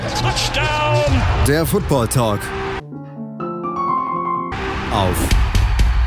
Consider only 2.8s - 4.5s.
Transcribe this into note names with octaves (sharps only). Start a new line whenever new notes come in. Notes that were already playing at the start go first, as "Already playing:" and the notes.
Already playing: D3
C#4
A3
F3 E6
C#4 D6
C#6
C3 C6
C#6
C6
F3 C#6
C6
C3 C#6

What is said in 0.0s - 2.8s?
Touchdown. Der Football Talk